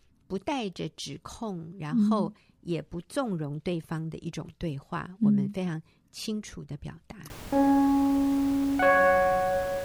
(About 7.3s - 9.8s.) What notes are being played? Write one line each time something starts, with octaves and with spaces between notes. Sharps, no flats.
C#4
C#5 F#5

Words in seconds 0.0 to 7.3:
不带着指控，然后也不纵容对方的一种对话，嗯、我们非常清楚的表达。